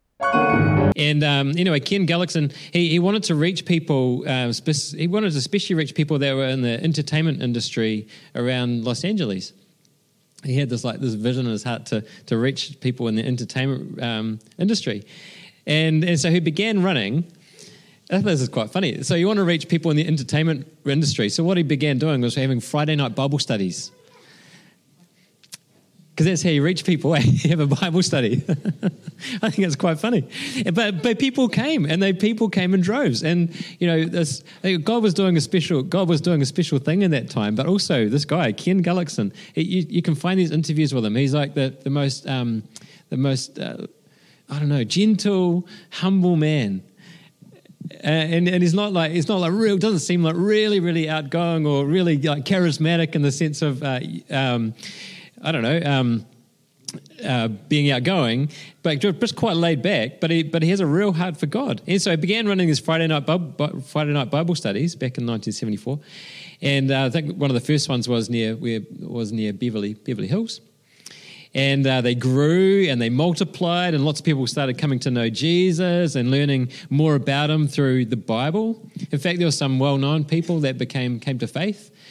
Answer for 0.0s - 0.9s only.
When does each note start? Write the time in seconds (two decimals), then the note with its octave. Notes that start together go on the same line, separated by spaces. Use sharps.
0.20 C#5 F5 C#6 F#6
0.32 D3 E3 A#3 F#5 F#6 D#7
0.49 F#1 G#2 D#3 C#7
0.76 D1 G2 D4 G#4 C#5